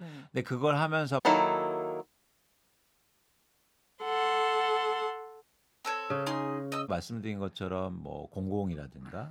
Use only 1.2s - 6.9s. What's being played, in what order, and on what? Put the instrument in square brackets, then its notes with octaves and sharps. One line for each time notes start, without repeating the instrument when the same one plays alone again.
[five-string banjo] D#3 F#3 A#3 E4 A4
[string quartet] A4 F#5 C6
[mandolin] C4 A4 C#5
[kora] C#3
[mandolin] D#4 G#4 C6
D#5 E6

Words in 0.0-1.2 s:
네. 근데 그걸 하면서